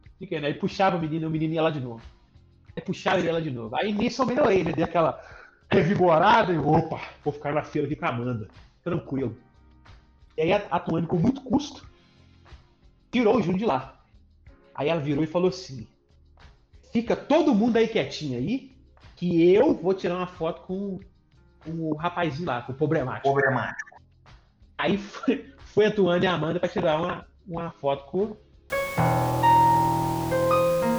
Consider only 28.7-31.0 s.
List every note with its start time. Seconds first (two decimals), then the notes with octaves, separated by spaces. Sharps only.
28.72 C#5
28.97 E1
29.43 A#5
30.31 C5
30.51 D#6
30.82 A#3